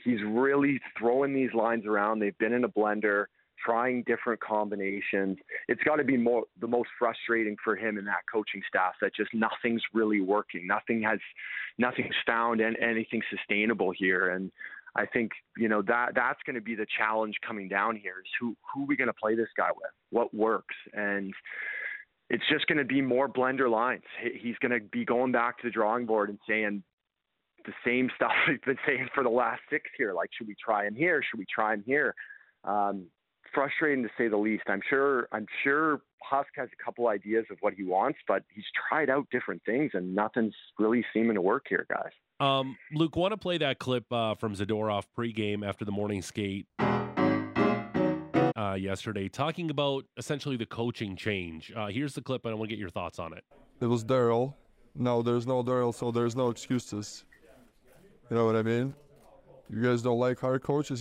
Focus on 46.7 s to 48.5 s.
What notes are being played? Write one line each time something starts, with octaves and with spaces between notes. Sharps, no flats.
E1 E2 B2 G#3
G#1 G#2 F#3
B1 A#2 G#3
E2 D#3 F#3
C#3 E3 B3 F#4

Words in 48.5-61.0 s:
uh, yesterday, talking about essentially the coaching change. Uh, here's the clip, and I want to get your thoughts on it. It was Darryl. No, there's no Darryl, so there's no excuses. You know what I mean? You guys don't like hard coaches.